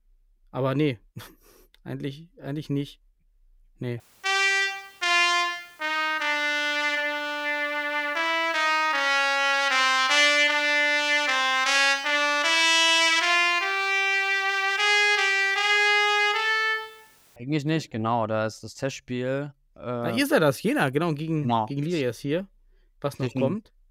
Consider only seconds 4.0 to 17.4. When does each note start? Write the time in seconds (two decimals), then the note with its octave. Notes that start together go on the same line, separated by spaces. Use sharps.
4.25 G4
5.02 F4
5.81 D#4
6.20 D4
6.98 D4
8.15 E4
8.54 D#4
8.93 C#4
9.71 C4
10.10 D4
10.49 D4
11.28 C4
11.66 C#4
12.05 D4
12.44 E4
13.22 F4
13.61 G4
14.78 G#4
15.17 G4
15.56 G#4
16.34 A4